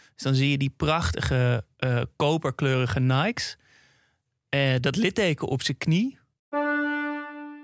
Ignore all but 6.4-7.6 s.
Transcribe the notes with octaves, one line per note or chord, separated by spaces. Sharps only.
D4